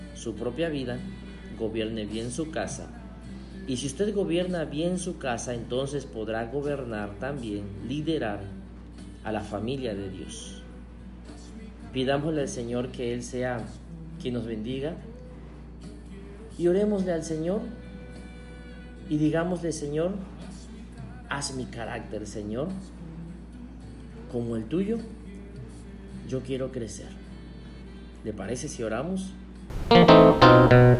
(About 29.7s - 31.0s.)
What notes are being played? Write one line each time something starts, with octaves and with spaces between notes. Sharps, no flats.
F3 A#3
E3 A3 C4 D#4
B2 C4 D#4 F4
B2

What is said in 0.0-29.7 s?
su propia vida, gobierne bien su casa. Y si usted gobierna bien su casa, entonces podrá gobernar también, liderar a la familia de Dios. Pidámosle al Señor que Él sea quien nos bendiga y orémosle al Señor y digámosle, Señor, haz mi carácter, Señor, como el tuyo yo quiero crecer. ¿Le parece si oramos?